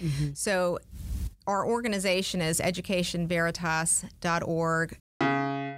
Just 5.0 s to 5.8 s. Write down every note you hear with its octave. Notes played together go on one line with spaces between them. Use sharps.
C#3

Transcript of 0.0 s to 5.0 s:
Mm-hmm. So our organization is educationveritas.org.